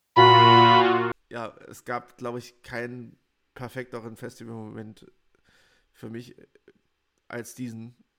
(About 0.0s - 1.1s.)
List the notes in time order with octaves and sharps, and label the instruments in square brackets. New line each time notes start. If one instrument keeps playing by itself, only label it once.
[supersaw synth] A#2 F4 F#4 [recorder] B5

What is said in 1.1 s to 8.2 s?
ja, es gab, glaube ich, keinen perfekteren Festivalmoment für mich als diesen,